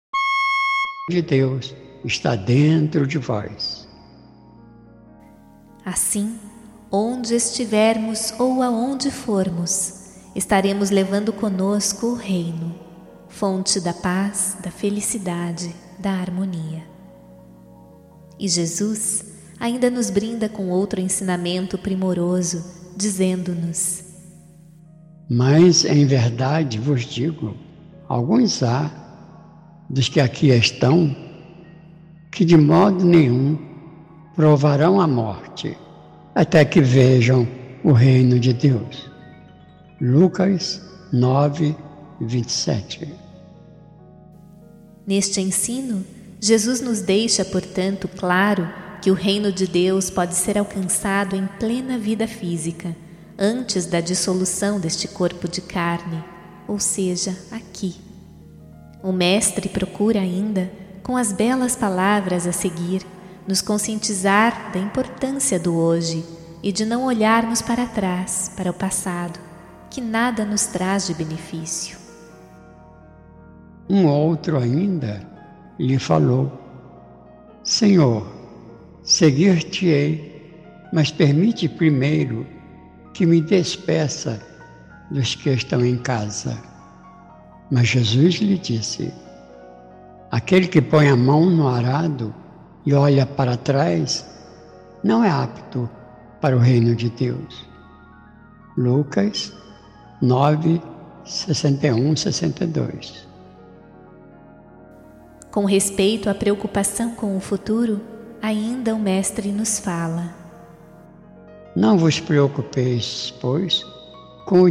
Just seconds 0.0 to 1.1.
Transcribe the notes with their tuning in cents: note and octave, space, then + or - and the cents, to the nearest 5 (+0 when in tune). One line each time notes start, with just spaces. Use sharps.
C#6 -30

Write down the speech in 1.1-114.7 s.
de Deus está dentro de vós. Assim, onde estivermos ou aonde formos, estaremos levando conosco o reino, fonte da paz, da felicidade, da harmonia. E Jesus ainda nos brinda com outro ensinamento primoroso, dizendo-nos: Mas em verdade vos digo, alguns há dos que aqui estão, que de modo nenhum provarão a morte, até que vejam o reino de Deus. Lucas 9, 27. Neste ensino, Jesus nos deixa, portanto, claro que o reino de Deus pode ser alcançado em plena vida física, antes da dissolução deste corpo de carne, ou seja, aqui. O Mestre procura ainda, com as belas palavras a seguir, nos conscientizar da importância do hoje e de não olharmos para trás, para o passado, que nada nos traz de benefício. Um outro ainda lhe falou: Senhor, seguir-te-ei, mas permite primeiro que me despeça dos que estão em casa. Mas Jesus lhe disse: Aquele que põe a mão no arado e olha para trás não é apto para o reino de Deus. Lucas 9, 61, 62 com respeito à preocupação com o futuro, ainda o Mestre nos fala: Não vos preocupeis, pois, com o